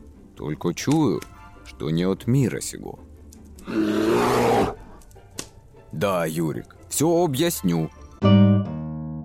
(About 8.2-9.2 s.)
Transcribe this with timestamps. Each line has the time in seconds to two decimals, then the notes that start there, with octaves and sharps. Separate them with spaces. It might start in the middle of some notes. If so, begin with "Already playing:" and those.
8.22 G#2 G3 D#4 B4 D5
8.65 D#2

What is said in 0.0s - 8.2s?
Только чую, что не от мира сего. Да, Юрик, все объясню.